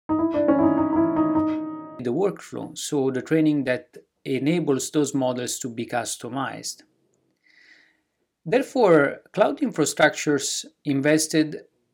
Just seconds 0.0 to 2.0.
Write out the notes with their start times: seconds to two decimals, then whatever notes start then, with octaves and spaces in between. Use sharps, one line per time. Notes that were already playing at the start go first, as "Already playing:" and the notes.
0.09 D#4
0.19 E4
0.34 D4
0.48 C#4
0.59 E4
0.62 D#4
0.78 D#4
0.93 D#4
0.96 E4
1.16 D#4
1.35 D#4